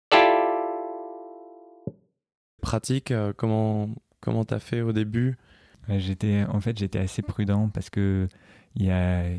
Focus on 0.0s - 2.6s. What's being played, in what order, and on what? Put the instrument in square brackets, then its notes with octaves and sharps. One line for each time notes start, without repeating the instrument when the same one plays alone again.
[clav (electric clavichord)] E4 F4 G4 A4 D5